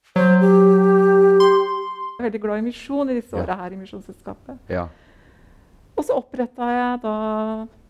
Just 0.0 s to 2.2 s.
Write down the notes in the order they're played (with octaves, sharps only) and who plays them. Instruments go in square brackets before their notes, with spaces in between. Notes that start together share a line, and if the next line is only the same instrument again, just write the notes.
[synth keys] F#3 [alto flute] C5
[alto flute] G4
[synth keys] C6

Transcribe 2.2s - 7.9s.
veldig glad i misjon i disse åra her i Misjonsselskapet. Ja. Og så oppretta jeg da